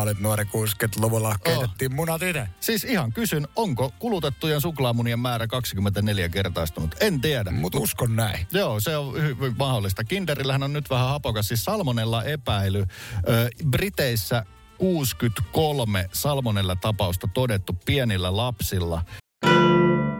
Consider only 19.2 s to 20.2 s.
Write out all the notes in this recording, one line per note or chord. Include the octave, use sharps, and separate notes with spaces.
D2 F3 G3 B4